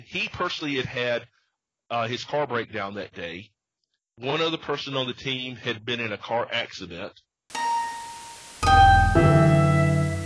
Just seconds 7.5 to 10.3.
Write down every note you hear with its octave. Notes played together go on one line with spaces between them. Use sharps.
A#5
E1 G#2 G5 D#6
F#2 D3 E3 E5